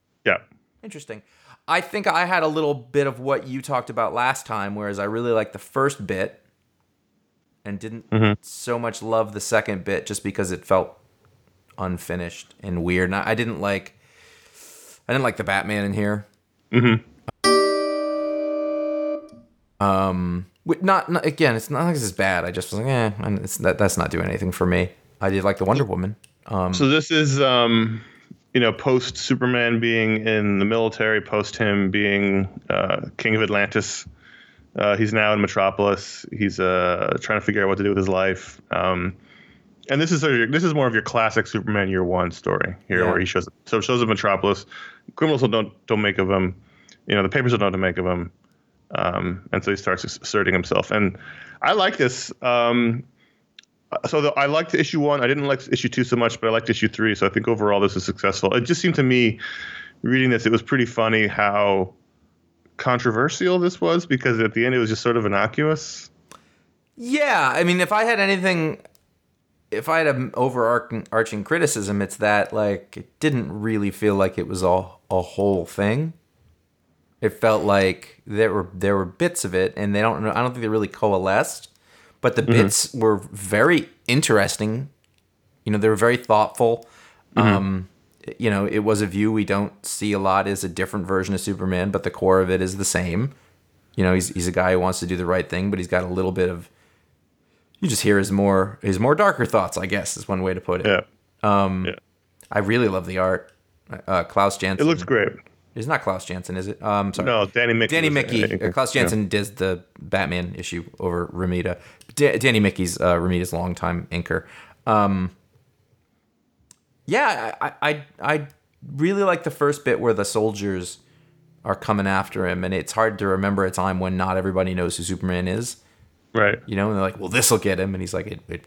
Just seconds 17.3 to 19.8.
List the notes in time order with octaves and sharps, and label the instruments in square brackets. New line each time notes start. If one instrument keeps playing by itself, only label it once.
[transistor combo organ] D#4 D5 [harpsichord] G4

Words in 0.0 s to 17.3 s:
yeah. Interesting. I think I had a little bit of what you talked about last time, whereas I really like the first bit and didn't so much love the second bit just because it felt unfinished and weird. And I, I didn't like, I didn't like the Batman in here. Mm-hmm.